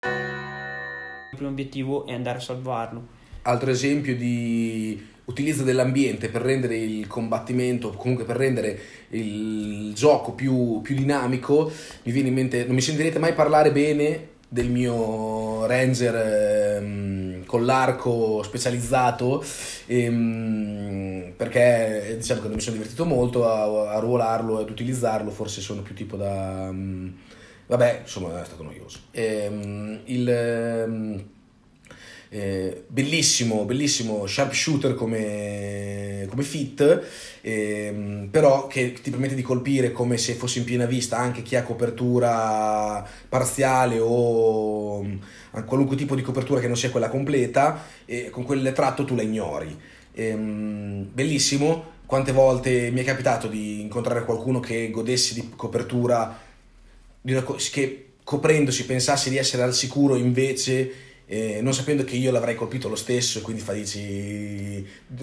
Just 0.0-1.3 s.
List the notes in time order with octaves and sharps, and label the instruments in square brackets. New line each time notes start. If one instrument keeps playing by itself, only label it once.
[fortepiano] C#2 F#4 B4 [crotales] A6 A#6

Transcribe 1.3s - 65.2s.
primo obiettivo è andare a salvarlo. Altro esempio di utilizzo dell'ambiente per rendere il combattimento, comunque per rendere il gioco più, più dinamico, mi viene in mente, non mi sentirete mai parlare bene del mio ranger ehm, con l'arco specializzato ehm, perché diciamo che mi sono divertito molto a, a ruolarlo ed utilizzarlo forse sono più tipo da um, vabbè insomma è stato noioso. Ehm, il ehm, eh, bellissimo, bellissimo sharpshooter come, come fit, ehm, però che ti permette di colpire come se fosse in piena vista anche chi ha copertura parziale o mm, qualunque tipo di copertura che non sia quella completa, e con quel tratto tu la ignori. Ehm, bellissimo, quante volte mi è capitato di incontrare qualcuno che godesse di copertura, di una, che coprendosi pensasse di essere al sicuro invece eh, non sapendo che io l'avrei colpito lo stesso quindi fa dici